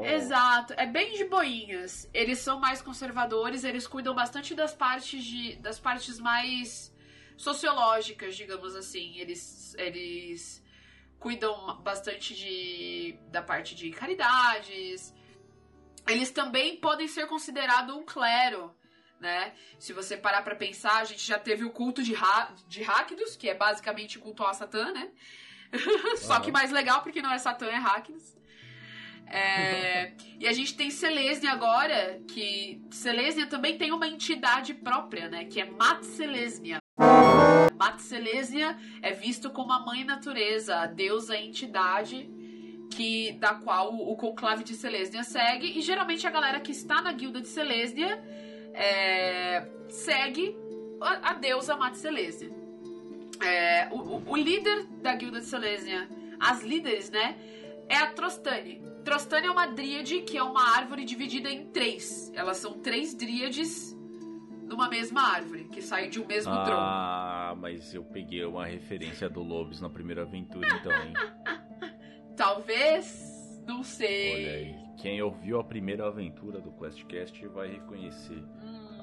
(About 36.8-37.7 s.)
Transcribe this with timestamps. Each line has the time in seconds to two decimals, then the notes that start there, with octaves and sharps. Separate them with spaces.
37.00 D#3 A3 B3 C4 D#4
37.21 E2 C3 C#6
37.36 E3 D4 D#4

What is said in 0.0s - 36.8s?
Exato, é bem de boinhas. Eles são mais conservadores, eles cuidam bastante das partes de das partes mais sociológicas, digamos assim. Eles eles cuidam bastante de da parte de caridades. Eles também podem ser considerados um clero, né? Se você parar pra pensar, a gente já teve o culto de, ha de Rakdos, que é basicamente culto ao Satã, né? Só que mais legal porque não é Satã, é Rakdos. É, e a gente tem Selesnia agora, que Selesnia também tem uma entidade própria, né? Que é Mat Selesnia.